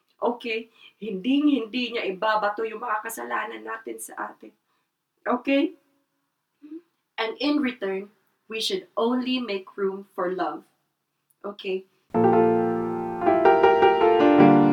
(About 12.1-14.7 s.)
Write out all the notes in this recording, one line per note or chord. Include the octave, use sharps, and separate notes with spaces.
A#2 F3 A#3 A4
G4
F4 A4
F4
E4 G4
G4 A#4
G4 A#4
G4 A#4
F4 A4
D4 F4
D3 G3 A#3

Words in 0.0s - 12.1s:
Okay? Hindi hindi niya ibabato yung mga kasalanan natin sa atin. Okay? And in return, we should only make room for love. Okay?